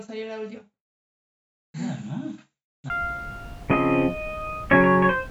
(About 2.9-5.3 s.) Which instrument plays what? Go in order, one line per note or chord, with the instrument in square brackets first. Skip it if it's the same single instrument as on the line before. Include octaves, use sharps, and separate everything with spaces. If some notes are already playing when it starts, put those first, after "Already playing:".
Already playing: [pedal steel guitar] F5
C#3 F3 C4 D#5
C#3 F#3 C#4 C#5
C#5
C#5
C5